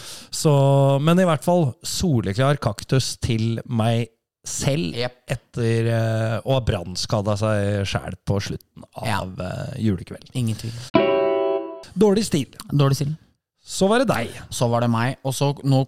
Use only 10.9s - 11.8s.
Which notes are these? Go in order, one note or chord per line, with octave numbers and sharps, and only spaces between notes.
E4 F#4 G4 C#5